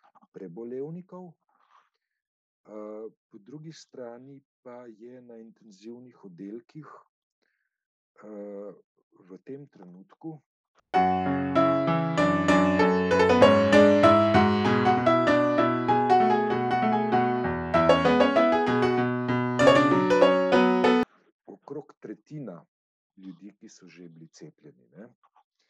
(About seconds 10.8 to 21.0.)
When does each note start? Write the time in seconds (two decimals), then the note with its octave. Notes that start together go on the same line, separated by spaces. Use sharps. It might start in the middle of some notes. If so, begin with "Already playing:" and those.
10.94 F#2 F#4 F#5
11.26 C#3
11.55 C#3 E4 E5
11.87 E3
12.18 F#2 D4 D5
12.48 F#2 D4 D5
12.79 F#2 A4
13.11 F#2 B4
13.19 A4
13.29 B3 B4
13.41 G#2 C#4 C#5
13.72 G#3 D4 D5
14.03 G#2 E4 E5
14.34 G#2 F#4 F#5
14.65 B2 G#4 G#5
14.85 F#4 F#5
14.97 B2
15.06 E4 E5
15.26 B2 D4 D5
15.58 B2 E4 E5
15.88 B2 G#4 G#5
16.10 F#4 F#5
16.20 A3
16.30 G#4 G#5
16.50 B2 F#4 F#5
16.71 F#4 F#5
16.82 A3
16.92 G#4 G#5
17.12 B2 F#4 F#5
17.44 E2
17.74 E2 E4 E5
17.89 C#4 C#5
18.05 G#3 B3 B4
18.20 C#4 C#5
18.36 B3 E4 E5
18.52 G#4 G#5
18.66 B2 G#4 G#5
18.82 F#4 F#5
18.98 B2
19.28 B2
19.59 C#3 D5
19.67 C#5
19.75 D4 D5
19.91 F#3
20.10 B4
20.21 F#3 C#4 C#5
20.52 F#3 B3 B4
20.84 B3 A4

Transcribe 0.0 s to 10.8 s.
prebolevnikov, po drugi strani pa je na intenzivnih oddelkih v tem trenutku